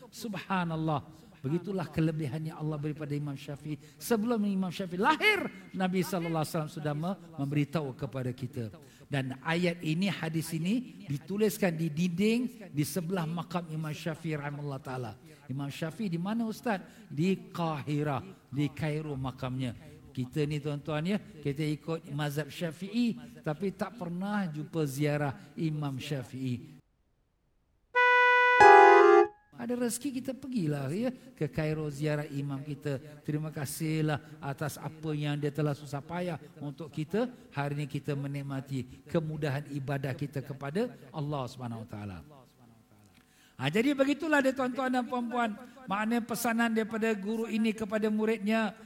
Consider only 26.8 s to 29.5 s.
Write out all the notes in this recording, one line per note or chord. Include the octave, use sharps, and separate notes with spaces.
B4
F4 G4 G#4 G#5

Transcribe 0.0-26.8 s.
Subhanallah. Begitulah kelebihannya Allah beri pada Imam Syafi'i. Sebelum Imam Syafi'i lahir, Nabi SAW sudah memberitahu kepada kita. Dan ayat ini, hadis ini dituliskan di dinding di sebelah makam Imam Syafi'i rahimahullah ta'ala. Imam Syafi'i di mana Ustaz? Di Kahira, di Kairo makamnya. Kita ni tuan-tuan ya, kita ikut mazhab Syafi'i tapi tak pernah jumpa ziarah Imam Syafi'i.